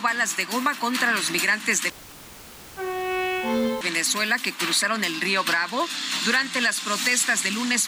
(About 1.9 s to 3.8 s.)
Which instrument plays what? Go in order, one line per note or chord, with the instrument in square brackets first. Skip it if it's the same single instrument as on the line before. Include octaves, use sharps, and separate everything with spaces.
[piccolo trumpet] F#4
[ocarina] A#3 [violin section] A4 C5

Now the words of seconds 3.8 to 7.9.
Venezuela que cruzaron el río Bravo durante las protestas del lunes